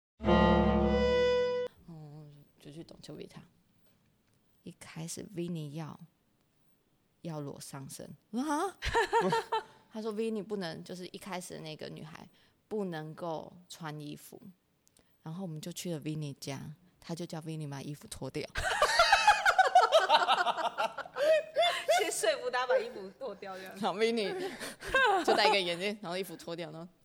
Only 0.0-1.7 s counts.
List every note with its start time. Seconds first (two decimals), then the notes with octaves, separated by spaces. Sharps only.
0.22 C#2 A2 F3
0.84 B4